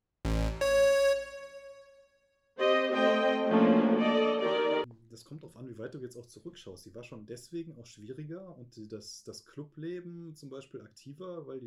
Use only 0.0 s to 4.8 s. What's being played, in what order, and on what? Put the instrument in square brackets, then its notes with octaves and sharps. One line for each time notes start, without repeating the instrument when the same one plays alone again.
[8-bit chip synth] A1
C#5
[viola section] C4 G4 C5 D#5
A3 C4 C5 D#5 G5
F3 A3 A#3 C#4 D4 F#4
A4 D5 D#5
D#3 G4 A#4 D5